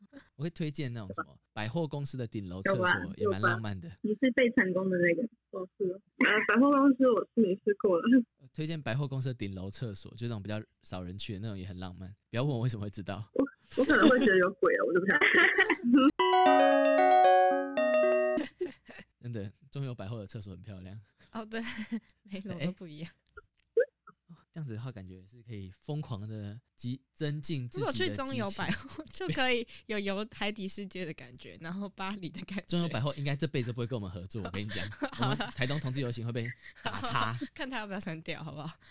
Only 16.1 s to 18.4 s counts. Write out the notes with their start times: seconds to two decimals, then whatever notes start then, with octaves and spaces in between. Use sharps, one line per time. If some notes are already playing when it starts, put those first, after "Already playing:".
16.19 F#4 B5
16.33 F#5
16.46 C#4 D#5
16.59 C#5
16.72 C#4 D#5
16.85 D#5
16.98 F#4 F#5
17.11 F#5
17.24 F#4 C#5
17.51 C#4
17.77 B3 D#5
17.94 D#5
18.03 F#4
18.12 D#5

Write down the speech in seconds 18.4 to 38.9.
真的，中友百货的厕所很漂亮。哦，对，每楼哎都不一样。这样子的话，感觉是可以疯狂的激增进自己的如果去中游百货， 就可以有游海底世界的感觉，然后巴黎的感觉。中游百货应该这辈子不会跟我们合作，我跟你讲，我们台东同志游行会被打叉。看他要不要删掉，好不好？